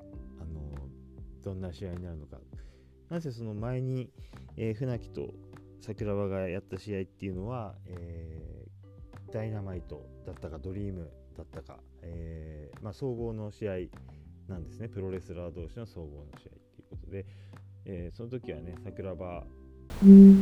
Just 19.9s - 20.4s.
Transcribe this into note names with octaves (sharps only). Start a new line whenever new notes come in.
G3